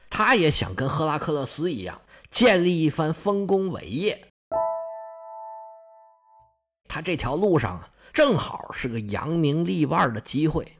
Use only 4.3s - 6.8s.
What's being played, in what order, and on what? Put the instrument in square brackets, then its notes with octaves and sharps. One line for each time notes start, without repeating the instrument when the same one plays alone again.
[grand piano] E5 A5 B5